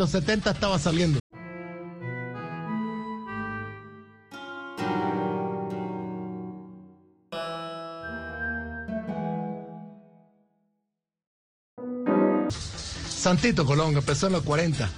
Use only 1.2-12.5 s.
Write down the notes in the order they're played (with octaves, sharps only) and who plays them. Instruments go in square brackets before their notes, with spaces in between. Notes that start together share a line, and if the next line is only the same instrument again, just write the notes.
[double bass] F3 [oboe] E4
[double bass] B2 [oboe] B4
[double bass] E3 [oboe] G#4
[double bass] A3 [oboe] B5
[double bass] G#1 A3 [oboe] G4
[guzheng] C#4 F4
G2 A#2 D#3 F#3 G3 C#4
F#2
[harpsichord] E3
[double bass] D#2 A#3 [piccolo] G6
[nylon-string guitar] A3
E3 G#3 F#5
[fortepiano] B3
F3 G3 B3 C#4 D#4